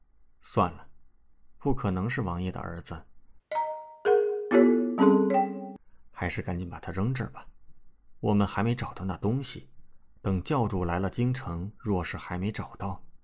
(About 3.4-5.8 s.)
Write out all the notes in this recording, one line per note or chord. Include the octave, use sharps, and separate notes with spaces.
D#5 A#5
G#4 A#4 F#5
B3 E4 F4 G4 A4 C#5
G3 C4 C#4 G#4 A4 C6
C#5 G5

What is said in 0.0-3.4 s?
算了，不可能是王爷的儿子，